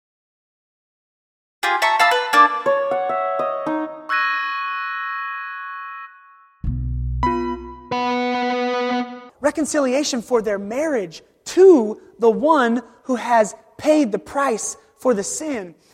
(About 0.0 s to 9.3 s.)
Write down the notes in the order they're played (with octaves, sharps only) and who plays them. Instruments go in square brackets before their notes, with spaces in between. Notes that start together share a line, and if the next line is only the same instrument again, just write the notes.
[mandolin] F4 G4 G#4
E5 A5 A#5 C#6
F5 A5 B5 E6
B4
A#3 D4
[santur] C#5
F#5
E5
D#5
D#4
[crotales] C#6 E6 F#6 G#6 A#6 D#7
[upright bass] B1 B3
[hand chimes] B3 F4 [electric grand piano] B5
[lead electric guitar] B3 B4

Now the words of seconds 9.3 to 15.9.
reconciliation for their marriage to the one who has paid the price for the sin